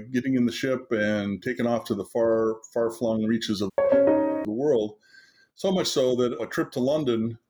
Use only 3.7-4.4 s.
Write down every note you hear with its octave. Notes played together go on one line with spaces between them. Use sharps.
C#5
C5
C#4 C#5
D#4 D#5